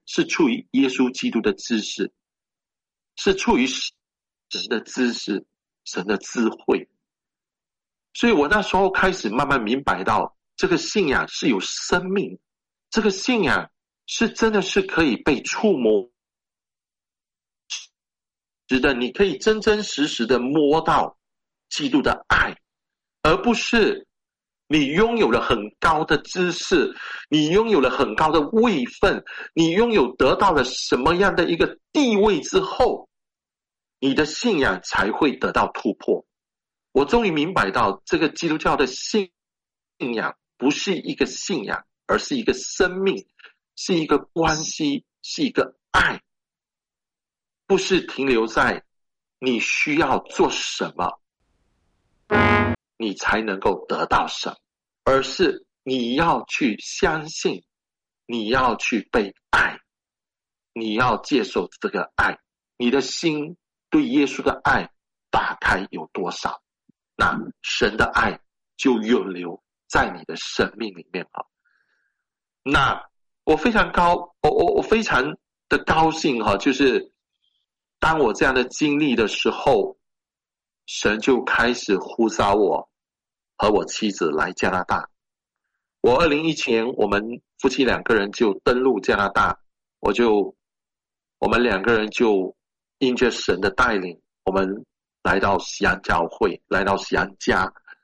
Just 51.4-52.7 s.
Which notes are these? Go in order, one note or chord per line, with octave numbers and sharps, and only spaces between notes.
G1 D#2 G#3